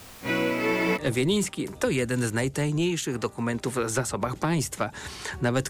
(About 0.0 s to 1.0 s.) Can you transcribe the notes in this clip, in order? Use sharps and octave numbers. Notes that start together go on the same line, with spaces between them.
B2 F#3 C#4 E4 B4
A4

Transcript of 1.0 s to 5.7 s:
Wieliński, to jeden z najtajniejszych dokumentów w zasobach państwa. Nawet